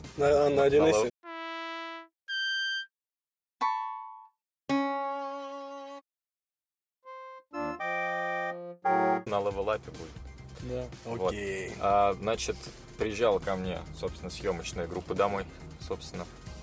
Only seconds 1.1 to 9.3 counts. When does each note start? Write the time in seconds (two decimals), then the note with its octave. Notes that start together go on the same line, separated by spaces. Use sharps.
1.26 E4
2.30 G6
3.61 A5 B5 C#6
4.69 C#4
7.05 C5
7.53 D#2 D4 F4 E6
7.80 F3 D#5 G5 D6
8.85 A2 F#3 G#4 A#4 C#5 G5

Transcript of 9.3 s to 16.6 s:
на Level Up будет. Да. Вот. Окей. А, значит, приезжала ко мне, собственно, съемочная группа домой, собственно.